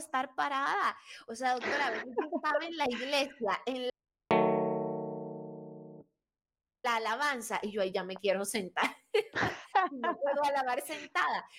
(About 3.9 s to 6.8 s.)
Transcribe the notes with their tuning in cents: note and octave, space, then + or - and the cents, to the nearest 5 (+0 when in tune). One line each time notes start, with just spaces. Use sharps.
D#3 +0 F#3 +0 A3 +15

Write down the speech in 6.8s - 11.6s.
la alabanza, y yo ahí ya me quiero sentar. no puedo alabar sentada.